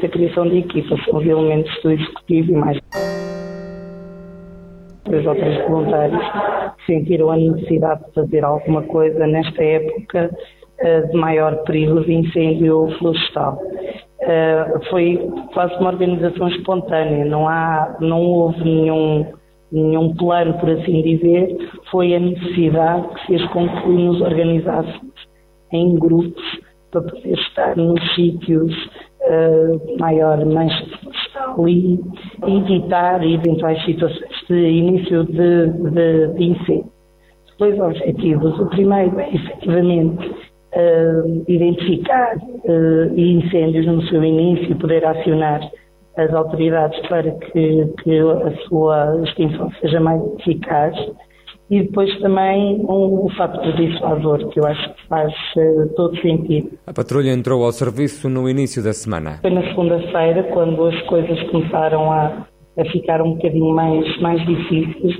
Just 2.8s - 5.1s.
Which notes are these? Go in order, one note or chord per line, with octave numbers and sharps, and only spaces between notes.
F3 G3 A#5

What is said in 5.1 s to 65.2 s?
dois ou três voluntários que sentiram a necessidade de fazer alguma coisa nesta época eh, de maior perigo de incêndio florestal. Uh, foi quase uma organização espontânea, não, há, não houve nenhum, nenhum plano, por assim dizer, foi a necessidade que fez com que nos organizássemos em grupos para poder estar nos sítios uh, maior mancha florestal e evitar eventuais situações de início de, de, de incêndio. Dois objetivos. O primeiro é efetivamente uh, identificar uh, incêndios no seu início e poder acionar as autoridades para que, que, a sua extinção seja mais eficaz. E depois também um, o fator dissuasor, que eu acho que faz uh, todo sentido. A patrulha entrou ao serviço no início da semana. Foi na segunda-feira, quando as coisas começaram a, a ficar um bocadinho mais, mais difíceis